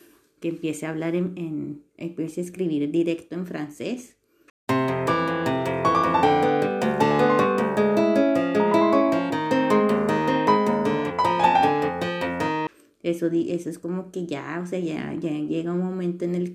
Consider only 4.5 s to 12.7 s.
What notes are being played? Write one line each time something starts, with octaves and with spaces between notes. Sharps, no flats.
C3 C6
F2
E3 D6
F2
C3
F2
E3 C#6
D6
F2
A5
D3 G5
B3
G3
D2
D3 A5
G#5
B3
C6
G3 C#6
D2
G#3
E4
C#4
F3
G#3
A#5
E4 B5
C6
C#4 C#6
F3
D#3
C4
G#3 C6
D#2
D#3
C4
G#3 B5
D#2
D3
F2
B5
F3 A#5
G#5
F2 A5
G5
D3 G#5
F2
F3
F2
D#3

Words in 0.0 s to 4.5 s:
que empiece a hablar en, en empiece a escribir directo en francés.